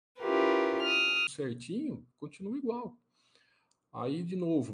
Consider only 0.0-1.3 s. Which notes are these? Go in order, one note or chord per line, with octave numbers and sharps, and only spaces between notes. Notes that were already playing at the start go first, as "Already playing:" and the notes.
C#4 E4 F4 G4 A#4 B4
D#6 F6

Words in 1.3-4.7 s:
certinho, continua igual. Aí, de novo,